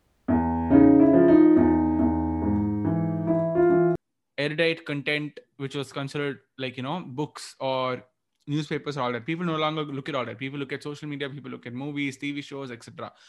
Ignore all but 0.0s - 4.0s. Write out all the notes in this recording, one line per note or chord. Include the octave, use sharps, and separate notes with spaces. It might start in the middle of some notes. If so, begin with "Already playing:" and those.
E2
C#3 D#4
E4
F3
D#4
E2 D#4
E2
G#2
E3
E3 E4
F4
E3